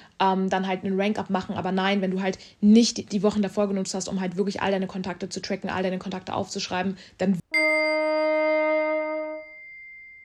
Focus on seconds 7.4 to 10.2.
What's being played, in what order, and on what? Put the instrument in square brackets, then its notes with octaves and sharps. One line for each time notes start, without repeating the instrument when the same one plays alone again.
[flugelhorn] D#4 [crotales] C7